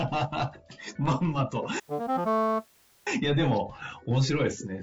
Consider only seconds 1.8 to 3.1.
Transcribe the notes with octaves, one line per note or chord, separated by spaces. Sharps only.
D3
A#3
C4
F3
A3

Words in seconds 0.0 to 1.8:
まんまと。